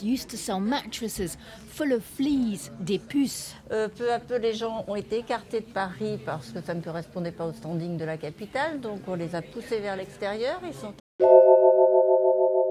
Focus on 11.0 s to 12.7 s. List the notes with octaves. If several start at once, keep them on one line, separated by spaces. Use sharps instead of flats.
F#4 C5 D#5 E5 A5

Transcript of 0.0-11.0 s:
used to sell mattresses full of fleas, des puces. Euh, peu à peu, les gens ont été écartés de Paris parce que ça ne correspondait pas au standing de la capitale. Donc, on les a poussés vers l'extérieur. Ils sont